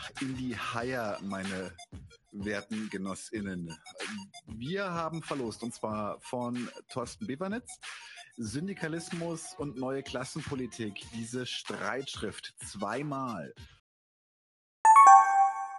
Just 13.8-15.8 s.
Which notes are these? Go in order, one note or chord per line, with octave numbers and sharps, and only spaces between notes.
A5
C#6
G5